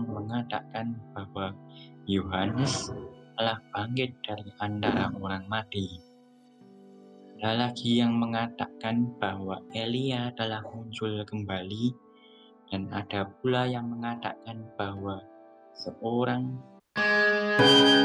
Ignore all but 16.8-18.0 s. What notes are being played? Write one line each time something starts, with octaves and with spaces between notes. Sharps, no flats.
G#3 D6
C#3 B4 F#5 G5 G6